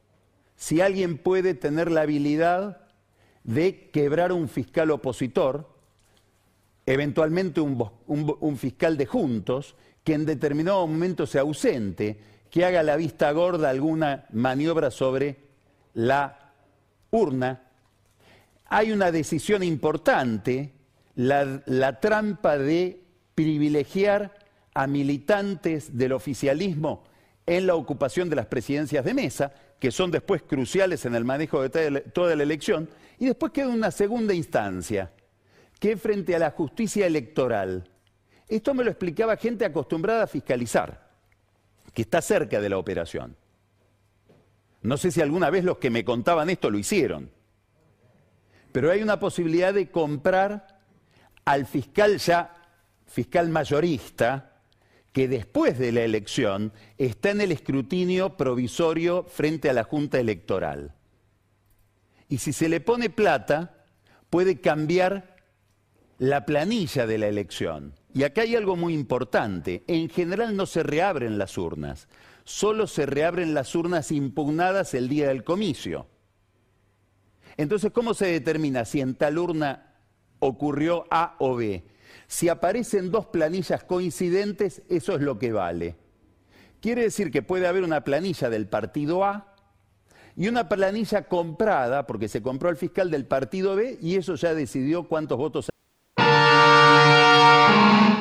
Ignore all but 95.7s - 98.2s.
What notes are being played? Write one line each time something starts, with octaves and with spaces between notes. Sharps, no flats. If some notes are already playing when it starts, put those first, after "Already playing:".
D3 A#4 A5
G#3 A3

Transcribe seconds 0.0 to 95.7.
Si alguien puede tener la habilidad de quebrar un fiscal opositor, eventualmente un, fiscal de juntos, que en determinado momento se ausente, que haga la vista gorda alguna maniobra sobre la urna. Hay una decisión importante, la, la trampa de privilegiar a militantes del oficialismo en la ocupación de las presidencias de mesa, que son después cruciales en el manejo de toda la elección, y después queda una segunda instancia, que frente a la justicia electoral. Esto me lo explicaba gente acostumbrada a fiscalizar, que está cerca de la operación. No sé si alguna vez los que me contaban esto lo hicieron, pero hay una posibilidad de comprar al fiscal ya, fiscal mayorista, que después de la elección está en el escrutinio provisorio frente a la Junta Electoral. Y si se le pone plata, puede cambiar la planilla de la elección. Y acá hay algo muy importante. En general no se reabren las urnas, solo se reabren las urnas impugnadas el día del comicio. Entonces, ¿cómo se determina si en tal urna ocurrió A o B? Si aparecen dos planillas coincidentes, eso es lo que vale. Quiere decir que puede haber una planilla del partido A y una planilla comprada, porque se compró el fiscal del partido B y eso ya decidió cuántos votos